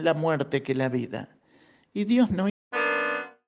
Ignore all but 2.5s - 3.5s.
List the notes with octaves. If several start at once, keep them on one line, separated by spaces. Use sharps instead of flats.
F#2 A#3 B3 D4 C6